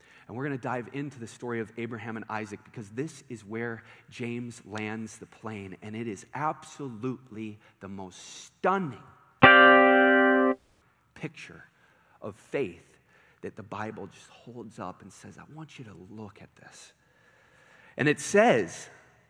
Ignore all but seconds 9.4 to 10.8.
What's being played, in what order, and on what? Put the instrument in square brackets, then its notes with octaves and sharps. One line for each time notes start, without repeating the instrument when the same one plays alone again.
[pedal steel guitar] C4 G4 D5 F5 G5